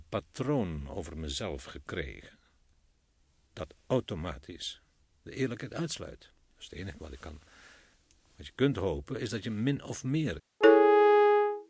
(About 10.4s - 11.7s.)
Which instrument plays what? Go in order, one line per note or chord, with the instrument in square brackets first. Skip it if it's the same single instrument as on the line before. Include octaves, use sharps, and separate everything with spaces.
[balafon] E4 A4 C#5 [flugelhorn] G#4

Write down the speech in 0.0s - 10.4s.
patroon over mezelf gekregen. Dat automatisch de eerlijkheid uitsluit. Dat is het enige wat ik kan. Wat je kunt hopen is dat je min of meer